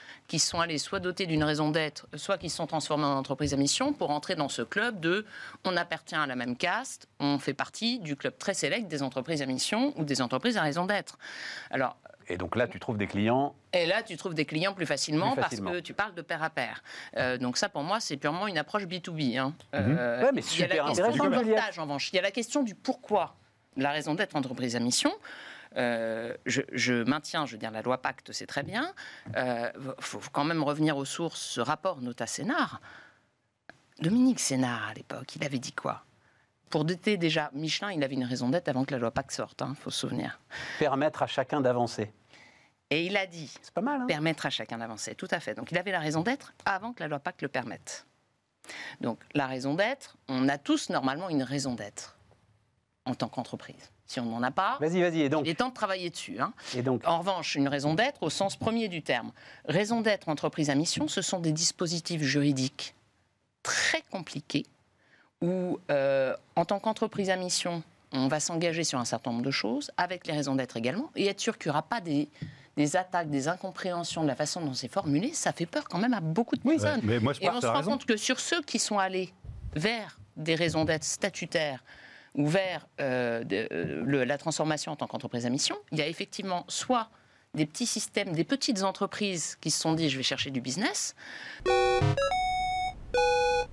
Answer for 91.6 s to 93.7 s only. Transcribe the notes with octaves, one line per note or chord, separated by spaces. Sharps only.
F#4 B4 G5
G#2 C#3
C#5 E6
F#5
B4 G#5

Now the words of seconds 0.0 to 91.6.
qui sont allés soit dotés d'une raison d'être, soit qui sont transformés en entreprise à mission pour entrer dans ce club de on appartient à la même caste, on fait partie du club très sélect des entreprises à mission ou des entreprises à raison d'être. Alors, Et donc là, tu trouves des clients. Et là, tu trouves des clients plus facilement, parce que tu parles de pair à pair. Euh, donc ça, pour moi, c'est purement une approche B2B. Hein. Euh, mais super il y a la question du en revanche. Il y a la question du pourquoi, la raison d'être entreprise à mission. Euh, je, maintiens, je veux dire, la loi Pacte, c'est très bien. Il faut quand même revenir aux sources. Ce rapport Nota Sénard, Dominique Sénard, à l'époque, il avait dit quoi? Pour doter déjà Michelin, il avait une raison d'être avant que la loi Pacte sorte, il hein, faut se souvenir. Permettre à chacun d'avancer. Et il a dit c'est pas mal, hein. permettre à chacun d'avancer, tout à fait. Donc il avait la raison d'être avant que la loi Pacte le permette. Donc la raison d'être, on a tous normalement une raison d'être en tant qu'entreprise. Si on n'en a pas, vas-y, vas-y. Et donc, il est temps de travailler dessus. Hein. Et donc, en revanche, une raison d'être au sens premier du terme. Raison d'être entreprise à mission, ce sont des dispositifs juridiques très compliqués où, euh, en tant qu'entreprise à mission, on va s'engager sur un certain nombre de choses, avec les raisons d'être également, et être sûr qu'il n'y aura pas des, attaques, des incompréhensions de la façon dont c'est formulé, ça fait peur quand même à beaucoup de personnes. mais moi, et on se rend compte que sur ceux qui sont allés vers des raisons d'être statutaires ou vers euh, euh, la transformation en tant qu'entreprise à mission, il y a effectivement soit des petits systèmes, des petites entreprises qui se sont dit je vais chercher du business,